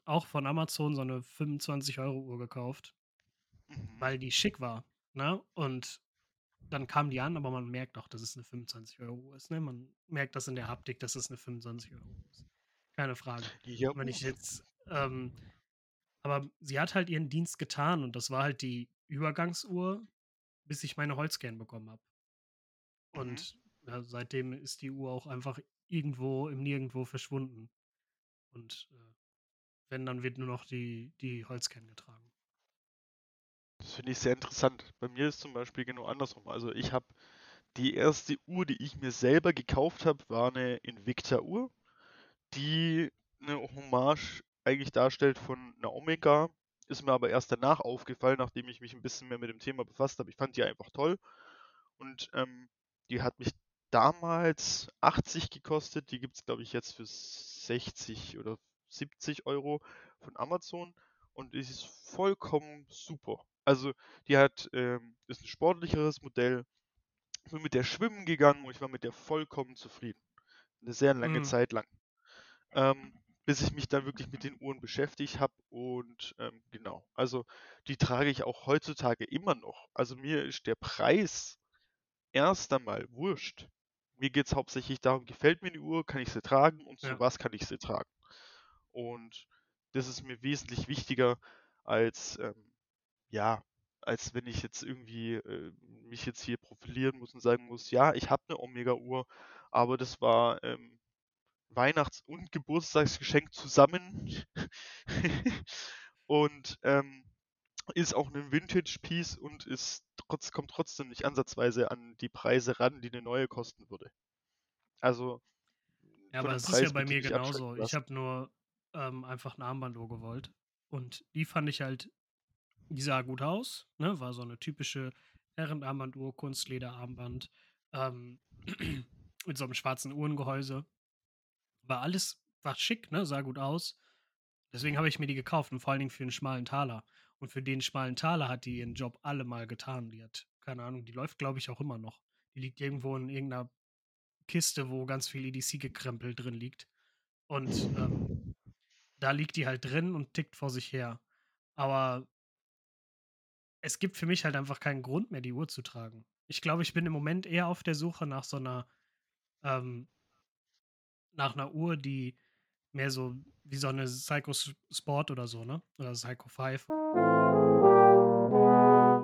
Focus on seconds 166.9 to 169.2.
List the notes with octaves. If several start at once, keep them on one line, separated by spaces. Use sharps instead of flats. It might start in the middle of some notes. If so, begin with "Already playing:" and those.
Already playing: D#4
A2 E3 A3 C4 F4
G#4
A#2 G3 A#3 G4
B2 G#3 B3